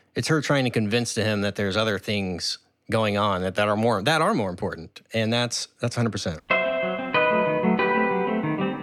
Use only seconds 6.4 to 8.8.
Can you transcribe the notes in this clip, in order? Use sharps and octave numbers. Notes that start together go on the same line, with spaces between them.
F#3 C5 E5
C4
F#3
C4
D#3 B4 D#5
F#3 A3
D#3
F#3 A3
F#3 G4 B4
A3 C4
F#3
A3 C4
D#3
G3 C4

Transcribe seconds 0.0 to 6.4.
It's her trying to convince to him that there's other things going on that, that are more that are more important, and that's that's 100 percent